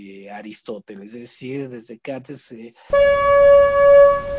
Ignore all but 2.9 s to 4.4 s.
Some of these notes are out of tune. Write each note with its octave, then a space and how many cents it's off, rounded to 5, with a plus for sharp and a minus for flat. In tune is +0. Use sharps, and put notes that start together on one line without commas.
C#5 +30